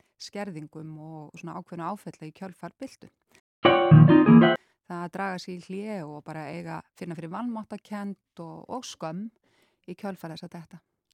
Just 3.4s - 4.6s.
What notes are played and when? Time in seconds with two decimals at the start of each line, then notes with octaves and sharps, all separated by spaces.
3.65 F4 C#5 D5 F#5 G5
3.91 A#2 D#3 F3
4.08 C4 D#4 F4 D5
4.26 E3 A#3 G#4
4.41 F4 C5 E5 F#5 G5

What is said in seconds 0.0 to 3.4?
skerðingum og svona ákveðinu áfælla í kjölfarbildu.